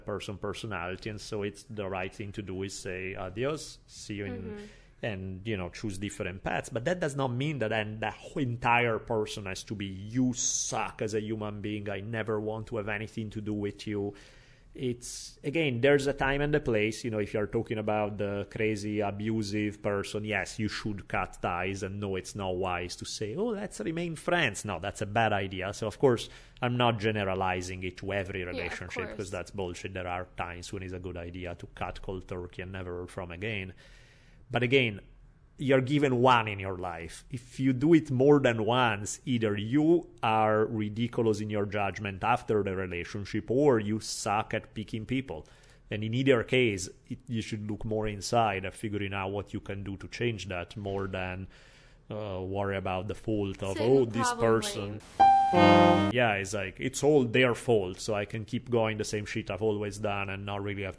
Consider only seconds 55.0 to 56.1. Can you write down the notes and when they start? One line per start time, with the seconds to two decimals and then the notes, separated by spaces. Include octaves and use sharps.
55.20 G5
55.54 G2 F3 D#4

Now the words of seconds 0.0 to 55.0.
person personality. And so it's the right thing to do is say adios see you in mm-hmm. and you know choose different paths. But that does not mean that then the whole entire person has to be you suck as a human being. I never want to have anything to do with you it's again there's a time and a place you know if you're talking about the crazy abusive person yes you should cut ties and no it's not wise to say oh let's remain friends. No that's a bad idea. So of course i'm not generalizing it to every relationship course. because that's bullshit. There are times when it's a good idea to cut cold turkey and never from again. But again, you're given one in your life. If you do it more than once, either you are ridiculous in your judgment after the relationship or you suck at picking people. And in either case, it, you should look more inside at figuring out what you can do to change that more than uh, worry about the fault of, oh, this person.